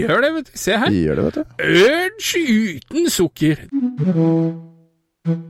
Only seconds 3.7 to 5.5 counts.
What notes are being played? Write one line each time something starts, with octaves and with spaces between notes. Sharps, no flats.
C#4
B3
D3
F#3
E3
E3